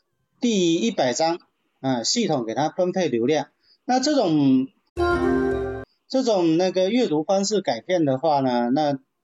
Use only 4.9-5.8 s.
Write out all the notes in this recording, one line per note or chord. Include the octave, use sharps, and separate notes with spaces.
D#2 A#2 F4 G5
C2 D#3 C4
G4
A2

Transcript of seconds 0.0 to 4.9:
第一百章啊，系统给它分配流量。那这种